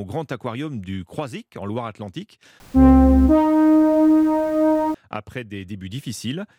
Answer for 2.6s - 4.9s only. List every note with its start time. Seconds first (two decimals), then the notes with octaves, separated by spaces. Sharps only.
2.74 C#2 C4
3.28 D#4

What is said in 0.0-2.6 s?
Grand Aquarium du Croisic en Loire-Atlantique.